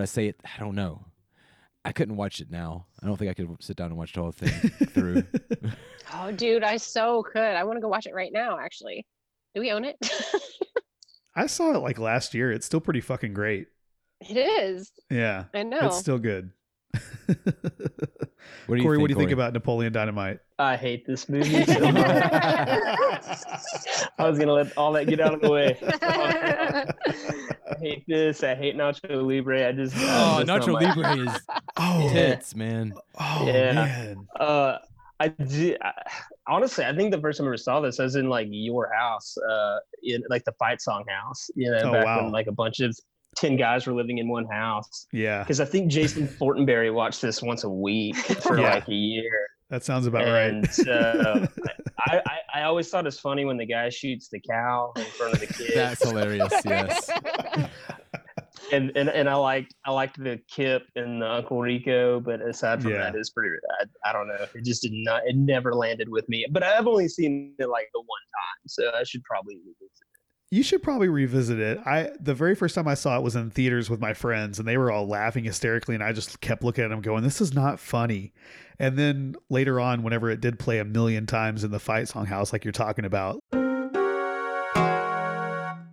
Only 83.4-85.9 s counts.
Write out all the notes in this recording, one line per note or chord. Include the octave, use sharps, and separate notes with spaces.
C4 C#4 A#4
G4 A#4 C#5 F#5
E3 G#3 F#4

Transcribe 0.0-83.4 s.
I say it? I don't know. I couldn't watch it now. I don't think I could sit down and watch the whole thing through. oh, dude, I so could. I want to go watch it right now. Actually, do we own it? I saw it like last year. It's still pretty fucking great. it is. Yeah, I know. it's still good. What do you Corey, think, what do you think Corey? about Napoleon Dynamite? I hate this movie so much. I was gonna let all that get out of the way. I hate this. I hate Nacho Libre. I just Oh, I just don't Nacho like- Libre is Oh, tits, man. oh Yeah. man. Uh, I, do, I honestly, I think the first time I ever saw this, I was in like your house, uh, in like the fight song house. You know, Oh, back wow. when like a bunch of ten guys were living in one house. Yeah, Because I think Jason Fortenberry watched this once a week for Yeah. like a year. that sounds about and right. uh, I, I, I always thought it's funny when the guy shoots the cow in front of the kids. That's hilarious. Yes. and, and and I liked I liked the Kip and the Uncle Rico, but aside from Yeah. that, it's pretty. I, I don't know. It just did not. It never landed with me. But I've only seen it like the one time, so I should probably revisit it. You should probably revisit it. I the very first time I saw it was in theaters with my friends, and they were all laughing hysterically, and I just kept looking at them, going, "This is not funny." And then later on, whenever it did play a million times in the fight song house, like you're talking about,